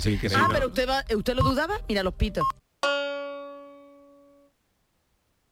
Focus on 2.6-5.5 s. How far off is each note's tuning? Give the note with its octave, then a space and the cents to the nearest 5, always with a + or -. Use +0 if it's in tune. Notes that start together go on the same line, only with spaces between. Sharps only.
C#4 +35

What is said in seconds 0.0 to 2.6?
sí que Ah, pero usted va, usted lo dudaba, mira los pitos.